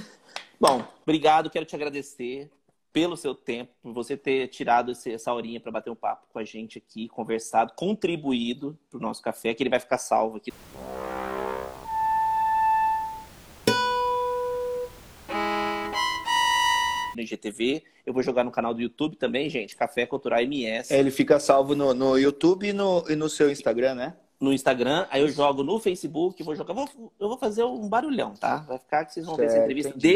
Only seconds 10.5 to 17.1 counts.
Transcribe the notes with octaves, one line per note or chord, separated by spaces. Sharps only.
C2
A5
B4
G#3 E4
B5 C6
A#5 B5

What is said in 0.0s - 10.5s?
Bom, obrigado. Quero te agradecer pelo seu tempo, por você ter tirado esse, essa horinha para bater um papo com a gente aqui, conversado, contribuído para o nosso café, que ele vai ficar salvo aqui